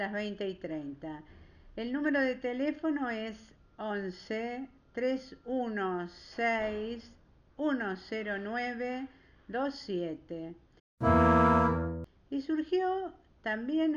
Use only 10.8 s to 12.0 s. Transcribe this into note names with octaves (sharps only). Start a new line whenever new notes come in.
E2 A#3 E4